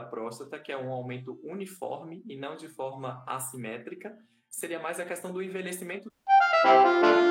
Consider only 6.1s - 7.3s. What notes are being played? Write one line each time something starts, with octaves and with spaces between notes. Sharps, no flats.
G5
F5
E5
C4 E4 G4
F4
A3 D4 F4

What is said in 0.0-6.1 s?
próstata, que é um aumento uniforme e não de forma assimétrica, seria mais a questão do envelhecimento